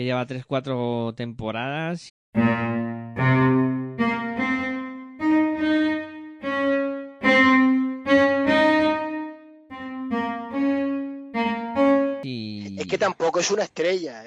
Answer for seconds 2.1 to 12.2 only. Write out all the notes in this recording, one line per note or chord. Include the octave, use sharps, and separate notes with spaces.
A#2
C3
A#3
C4
D#4
D#4
C#4
C4
C#4
D#4
C4
A#3
C#4
A#3
C#4